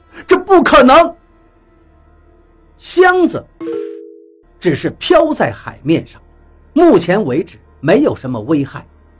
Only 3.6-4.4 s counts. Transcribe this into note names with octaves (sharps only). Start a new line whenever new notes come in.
E4
A#4
G#4